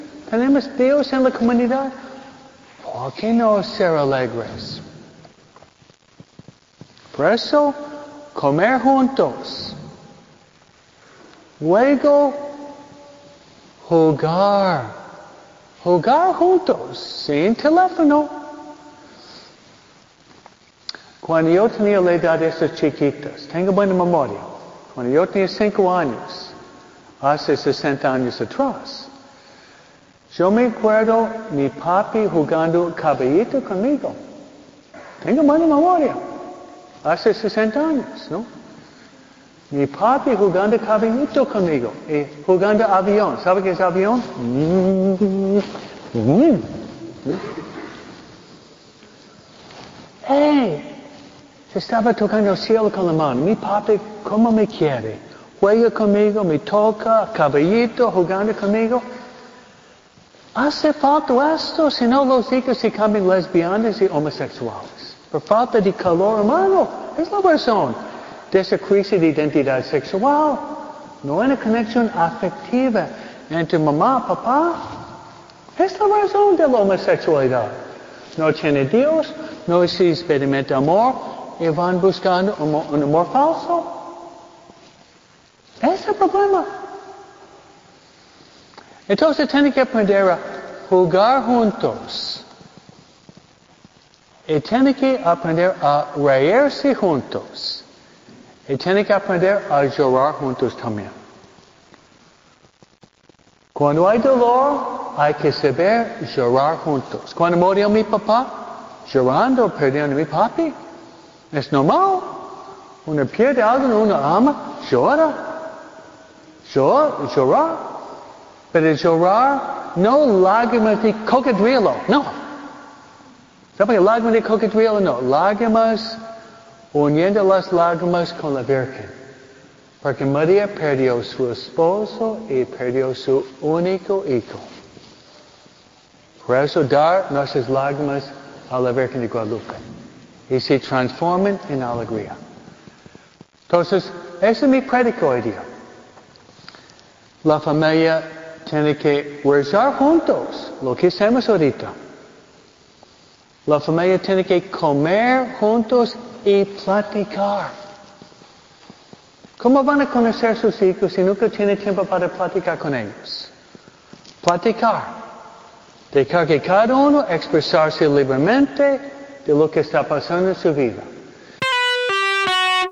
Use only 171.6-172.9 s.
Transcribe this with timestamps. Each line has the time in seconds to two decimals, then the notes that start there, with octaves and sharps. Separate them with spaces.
171.62 C5
171.72 B4
172.09 G4
172.47 F#4